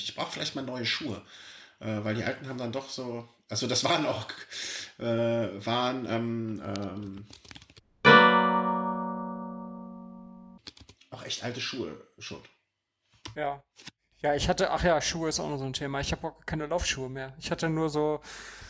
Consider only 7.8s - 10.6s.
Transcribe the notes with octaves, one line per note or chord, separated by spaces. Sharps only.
F#3 A#3 B4 D5